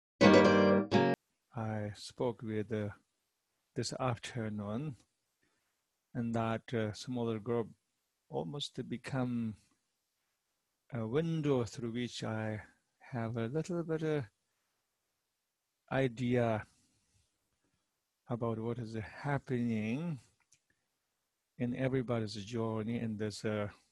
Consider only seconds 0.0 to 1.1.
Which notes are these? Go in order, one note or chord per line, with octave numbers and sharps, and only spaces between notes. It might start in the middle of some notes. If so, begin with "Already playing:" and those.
G2 D#3 G3 A#3 B4 C#5
B4 C#5
C5 D5
C#3 F#3 A#3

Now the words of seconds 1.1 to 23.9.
I spoke with uh, this afternoon, and that uh, smaller group almost become a window through which I have a little bit of idea about what is happening in everybody's journey in this uh,